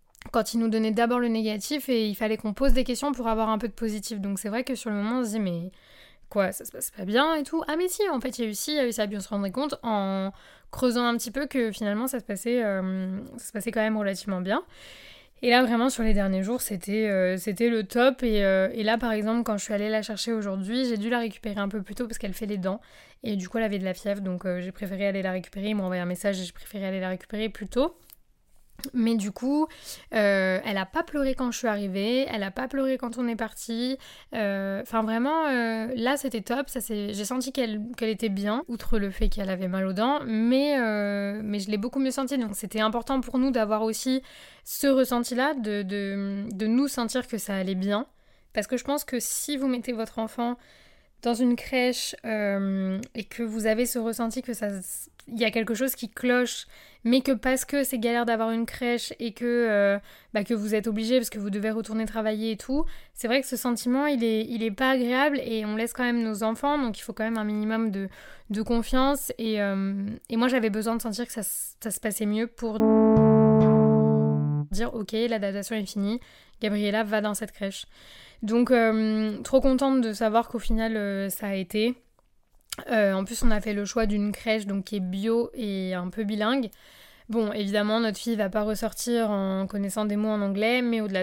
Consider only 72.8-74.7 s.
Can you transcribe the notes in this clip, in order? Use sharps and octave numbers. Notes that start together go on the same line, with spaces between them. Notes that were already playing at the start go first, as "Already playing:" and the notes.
Already playing: A3 C#4
D3
D3